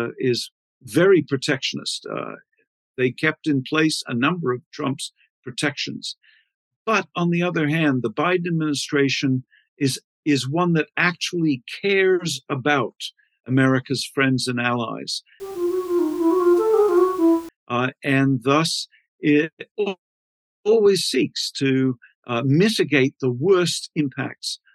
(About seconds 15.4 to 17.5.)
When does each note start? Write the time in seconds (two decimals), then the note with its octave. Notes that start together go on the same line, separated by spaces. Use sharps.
15.41 G4
15.55 F4
15.70 F#4
15.85 F4
15.99 D#4
16.11 F4
16.19 E4
16.31 F#4
16.39 F4
16.58 A4
16.74 G4
16.78 G#4
16.89 F4
16.97 F#4
17.17 E4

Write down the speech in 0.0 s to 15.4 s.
is very protectionist. they kept in place a number of Trump's protections, but on the other hand, the Biden administration is is one that actually cares about America's friends and allies,